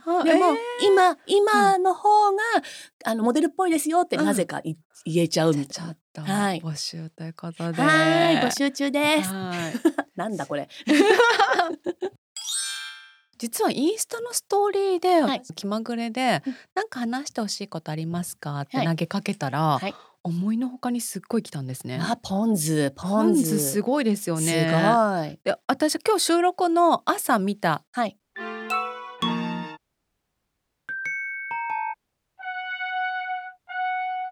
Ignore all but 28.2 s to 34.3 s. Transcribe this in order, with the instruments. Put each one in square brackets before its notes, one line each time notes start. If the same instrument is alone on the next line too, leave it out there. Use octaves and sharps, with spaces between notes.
[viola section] A3 F4 G4 [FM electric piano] A6
[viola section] B4 [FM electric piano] F#5 C#6 [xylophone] E6 E7
[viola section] D#3 A5 A#5 [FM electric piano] F3 A#3 [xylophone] C#6
[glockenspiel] G6
C#7
A#5
A5
[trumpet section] F#5
F#5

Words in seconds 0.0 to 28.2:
はいでも、えー。今今の方が、あのモデルっぽいですよってなぜかい、言えちゃうみたいな。はい。募集ということで。はい募集中です。はい。なんだこれ。実はインスタのストーリーで、はい。気まぐれでうん「なんか話してほしいことありますか?」ってはい。投げかけたら、はい思いのほかにすっごい来たんですね。あポン酢ポポンン酢酢すごいですよすね。ごい。で私今日収録の朝見たはい。